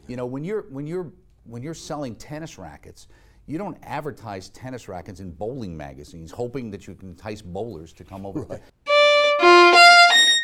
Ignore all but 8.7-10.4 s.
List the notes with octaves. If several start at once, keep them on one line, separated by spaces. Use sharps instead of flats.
D5
F4
F5
A#6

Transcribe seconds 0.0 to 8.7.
You know, when you're when you're when you're selling tennis rackets, you don't advertise tennis rackets in bowling magazines, hoping that you can entice bowlers to come over.